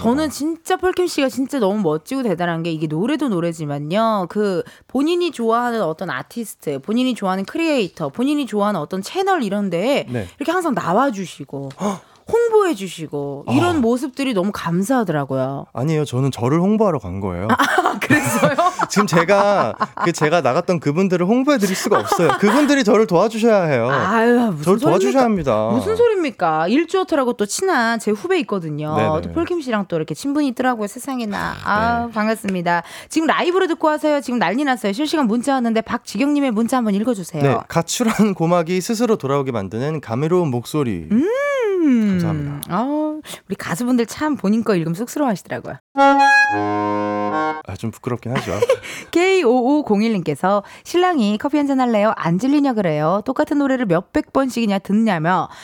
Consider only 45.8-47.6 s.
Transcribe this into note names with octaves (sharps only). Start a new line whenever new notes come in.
C#4
G#5
G#2
D#3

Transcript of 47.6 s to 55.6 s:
아, 좀 부끄럽긴 하죠. K5501님께서 신랑이 커피 한잔 할래요? 안 질리냐 그래요? 똑같은 노래를 몇백 번씩이나 듣냐며